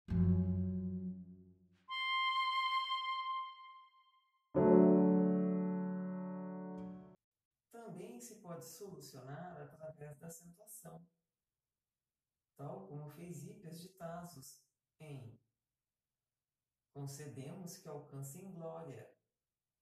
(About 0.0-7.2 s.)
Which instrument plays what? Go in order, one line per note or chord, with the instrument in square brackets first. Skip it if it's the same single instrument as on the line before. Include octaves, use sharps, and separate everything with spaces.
[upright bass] F#2 F3
[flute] C6
[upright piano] D3 F#3 A3